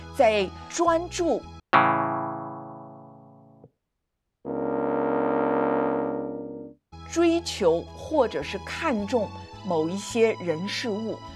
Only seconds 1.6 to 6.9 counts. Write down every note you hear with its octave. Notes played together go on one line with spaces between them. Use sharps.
A2 C#3 E3
C#2 B3 D4 A#4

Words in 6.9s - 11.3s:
追求，或者是看重。某一些人事物，